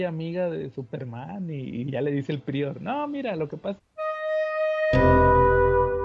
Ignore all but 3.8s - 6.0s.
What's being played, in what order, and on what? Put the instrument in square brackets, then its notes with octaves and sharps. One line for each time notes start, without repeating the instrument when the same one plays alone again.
[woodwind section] D#5
[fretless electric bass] E1 C3 [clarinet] G4 [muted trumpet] B4